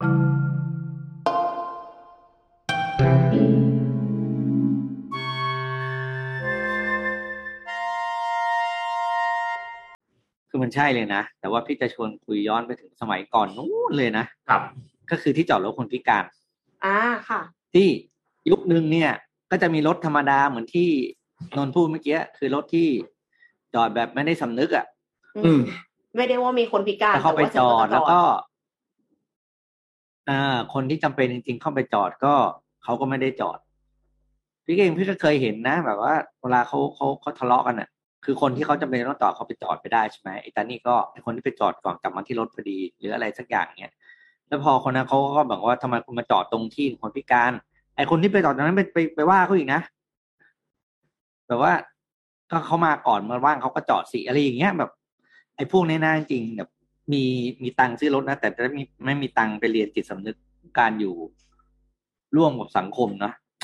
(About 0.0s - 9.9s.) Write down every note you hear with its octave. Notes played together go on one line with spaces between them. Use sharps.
C#3 E3 G3 E4 A5 F6
F4
G5
C3 E3
C3 G#3 A3 C4 C#4 E4
C3 C#6
A6
C#2 C5
F5 A#5 C6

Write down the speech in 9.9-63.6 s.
คือมันใช่เลยนะ แต่ว่าพี่จะชวนคุยย้อนไปถึงสมัยก่อนนู้นเลยนะครับก็คือที่จอดรถคนพิการอ่าค่ะที่ยุคนึงเนี่ยก็จะมีรถธรรมดาเหมือนที่นนท์พูดเมื่อกี้คือรถที่จอดแบบไม่ได้สำนึกอะอืมไม่ได้ว่ามีคนพิการแต่เข้าไปแต่ว่จอดฉันแล้วก็อ่าคนที่จำเป็นจริง ๆ เข้าไปจอดก็เขาก็ไม่ได้จอดพี่เองพี่ก็เคยเห็นนะ แบบว่าเวลาเขาเขาเขาทะเลาะกันอะคือคนที่เขาจำเป็นต้องจอเขาไปจอดไปได้ใช่ไหมไอ้ตานี่ก็ไอ้คนที่ไปจอดก่อนกลับมาที่รถพอดี หรืออะไรสักอย่างเนี้ยแล้วพอคนนั้นเขาก็บอกว่าทำไมคุณมาจอดตรงที่คนพิการไอ้คนที่ไปจอดตรงนั้นไปไปไปว่าเขาอีกนะแบบว่าก็เขามาก่อนมาว่างเขาก็จอดสิอะไรอย่างเงี้ยแบบไอ้พวกนี้น่าจริงแบบมีมีตังค์ซื้อรถนะ แต่จะไม่ไม่มีตังค์ไปเรียนจิตสำนึกการอยู่ร่วมกับสังคมเนาะ